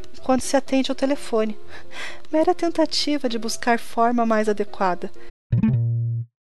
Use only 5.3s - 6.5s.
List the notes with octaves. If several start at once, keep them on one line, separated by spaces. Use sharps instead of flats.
A#2
F3
A3
C3
A#2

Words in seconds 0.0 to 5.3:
quando se atende ao telefone. Mera tentativa de buscar forma mais adequada.